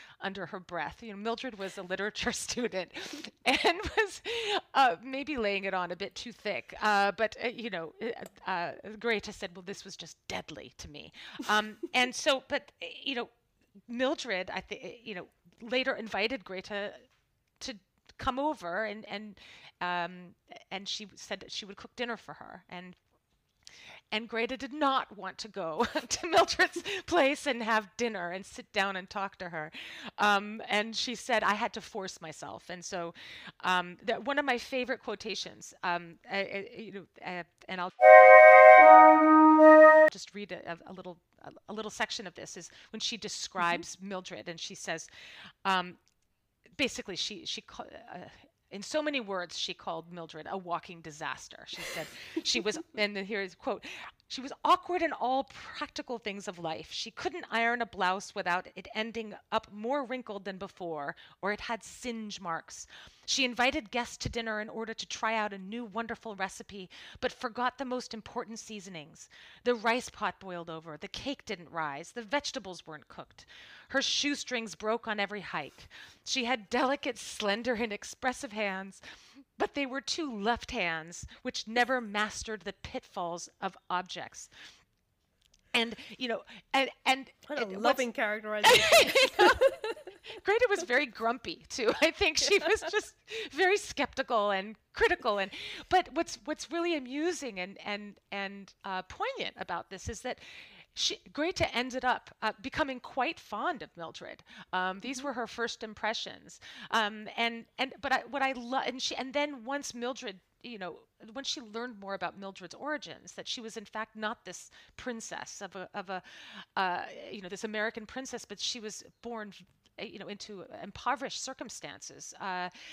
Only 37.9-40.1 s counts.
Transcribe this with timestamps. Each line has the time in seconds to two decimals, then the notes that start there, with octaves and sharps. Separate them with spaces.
38.00 C5 D#5 F#5
38.39 C5
38.80 D#4
39.19 D#4
39.58 D#4 D#5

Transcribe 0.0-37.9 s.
under her breath. You know, Mildred was a literature student and was uh, maybe laying it on a bit too thick, uh, but you know Greta said, well, this was just deadly to me. Um, and so, but, you know, Mildred, I think, you know, later invited Greta to come over and, and, um, and she said that she would cook dinner for her. And and Greta did not want to go to Mildred's place and have dinner and sit down and talk to her. Um, and she said, I had to force myself. And so, um, that one of my favorite quotations, um, uh, uh, you know, uh, and I'll